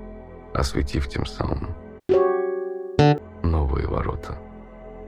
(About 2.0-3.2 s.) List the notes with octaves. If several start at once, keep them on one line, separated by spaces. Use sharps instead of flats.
F#4 G4 C#5
D3